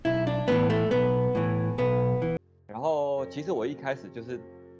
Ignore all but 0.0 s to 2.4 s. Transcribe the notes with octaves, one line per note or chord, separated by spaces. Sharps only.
B1 E4
D4
A2 E3 B3
A3
B1 B3
A2 E3
B1 B3
E3